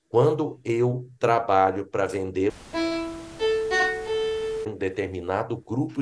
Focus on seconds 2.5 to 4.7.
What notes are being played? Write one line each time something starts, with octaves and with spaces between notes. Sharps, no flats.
E4
A4
F#4
A4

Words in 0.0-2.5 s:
Quando eu trabalho para vender